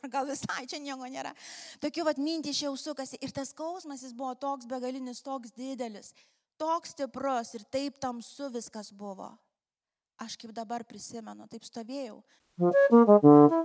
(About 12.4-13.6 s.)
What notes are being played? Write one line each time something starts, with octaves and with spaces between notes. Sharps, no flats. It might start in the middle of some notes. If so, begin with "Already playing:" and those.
F3
C#5
A#3
G#3
D3
E4